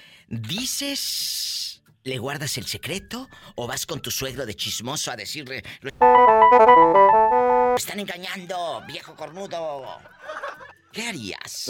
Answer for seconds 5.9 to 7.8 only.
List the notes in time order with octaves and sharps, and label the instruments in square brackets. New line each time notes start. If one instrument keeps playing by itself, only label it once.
[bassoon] B3 [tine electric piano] A5
[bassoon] B3 [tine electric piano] B5
[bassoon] A3 [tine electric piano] A5
[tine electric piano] B5
[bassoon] B3
[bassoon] A3 [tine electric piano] A5
[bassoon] B3 [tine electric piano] B5
[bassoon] E3
[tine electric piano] A5
[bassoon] G3 [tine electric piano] B5
[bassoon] A3 [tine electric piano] A5
[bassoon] B3
[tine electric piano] A5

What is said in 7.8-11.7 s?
están engañando, viejo cornudo? ¿Qué harías?